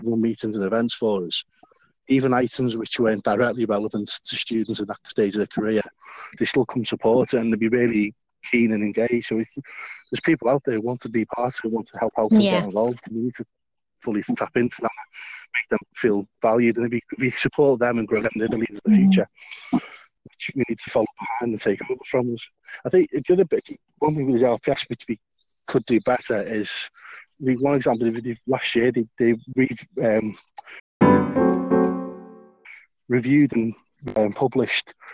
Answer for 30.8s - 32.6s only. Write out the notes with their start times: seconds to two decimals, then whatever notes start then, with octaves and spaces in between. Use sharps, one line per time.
31.01 F#2 D3 G3 B3
31.36 F#3 A3 C4
31.71 F#3 A3 C4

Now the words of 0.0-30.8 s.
run meetings and events for us even items which weren't directly relevant to students at that stage of their career, they still come support it and they'd be really keen and engaged. So there's people out there who want to be part of it, want to help out and yeah. get involved. We need to fully tap into that, make them feel valued, and if we, if we support them and grow them, they're the leaders of the mm-hmm. Which we need to follow behind and take over from us. I think the other bit, one thing with the RPS which we could do better is, one example, last year they, they re, um,